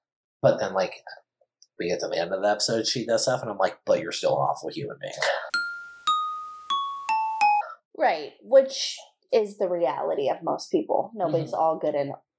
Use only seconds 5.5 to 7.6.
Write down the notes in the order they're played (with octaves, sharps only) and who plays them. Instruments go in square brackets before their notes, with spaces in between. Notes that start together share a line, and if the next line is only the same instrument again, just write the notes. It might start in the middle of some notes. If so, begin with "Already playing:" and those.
[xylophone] F6
D#6
C#6
A5
G#5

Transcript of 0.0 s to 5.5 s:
but then like we get to the end of the episode she does stuff and i'm like but you're still an awful human being